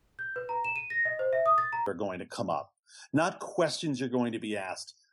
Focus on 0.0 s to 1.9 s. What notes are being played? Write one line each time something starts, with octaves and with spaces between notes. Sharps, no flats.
G6
B4
A#5
E7
D#7
A#6
D#5
C5
E5
D#6
A6
A#5